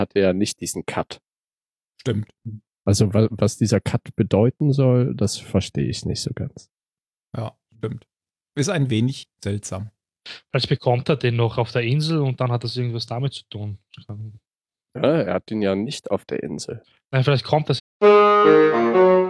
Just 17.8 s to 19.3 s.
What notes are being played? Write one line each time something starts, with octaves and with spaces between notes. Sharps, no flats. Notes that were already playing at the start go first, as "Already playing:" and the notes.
G#3
D#3
A#2
F#3